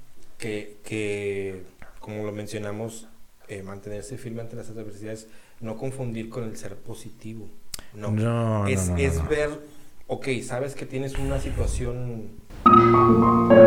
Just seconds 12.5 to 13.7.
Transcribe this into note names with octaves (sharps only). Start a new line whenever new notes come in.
A#2 D#6
C#6
F3 A#3
C6
A#2 C#5